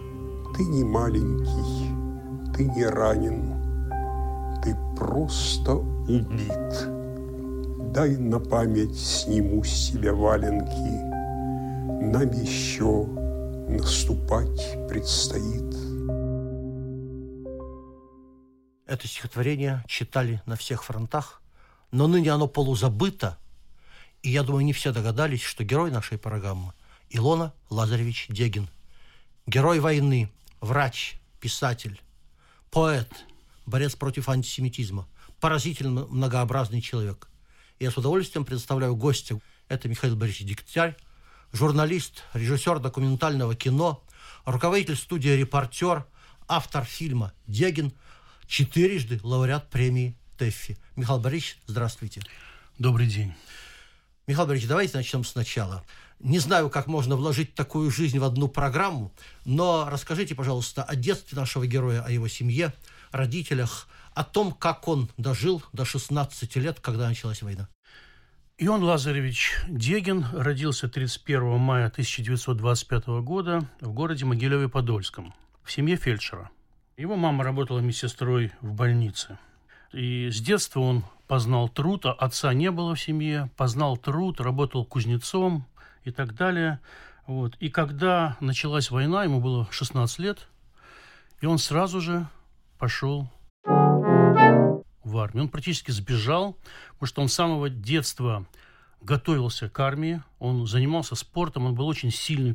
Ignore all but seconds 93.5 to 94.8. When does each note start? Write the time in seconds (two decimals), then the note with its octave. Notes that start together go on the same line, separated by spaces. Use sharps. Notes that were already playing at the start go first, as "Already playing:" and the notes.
93.66 D3 F#3 B3 G#4
94.01 C3 F3 G#3
94.35 C3 D#3 G3 A#3 A4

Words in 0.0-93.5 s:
Ты не маленький, ты не ранен, Ты просто убит. Дай на память сниму с себя валенки, Нам еще наступать предстоит. Это стихотворение читали на всех фронтах, но ныне оно полузабыто, и я думаю, не все догадались, что герой нашей программы– Илона Лазаревич Дегин. Герой войны, врач, писатель, поэт, борец против антисемитизма, поразительно многообразный человек. Я с удовольствием представляю гостя. Это Михаил Борисович Дегтярь, журналист, режиссер документального кино, руководитель студии «Репортер», автор фильма «Дегин», четырежды лауреат премии ТЭФФИ. Михаил Борисович, здравствуйте. Добрый день. Михаил Борисович, давайте начнем сначала. Не знаю, как можно вложить такую жизнь в одну программу, но расскажите, пожалуйста, о детстве нашего героя, о его семье, родителях, о том, как он дожил до 16 лет, когда началась война. Ион Лазаревич Дегин родился 31 мая 1925 года в городе Могилеве-Подольском в семье фельдшера. Его мама работала медсестрой в больнице. И с детства он познал труд, а отца не было в семье, познал труд, работал кузнецом и так далее. Вот. И когда началась война, ему было 16 лет, и он сразу же пошел